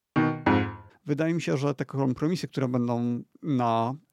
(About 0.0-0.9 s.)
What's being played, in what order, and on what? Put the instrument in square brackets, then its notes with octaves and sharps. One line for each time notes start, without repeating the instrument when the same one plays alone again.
[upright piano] B2 D#3
F2 G#2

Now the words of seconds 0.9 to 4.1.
wydaje mi się, że te kompromisy, które będą na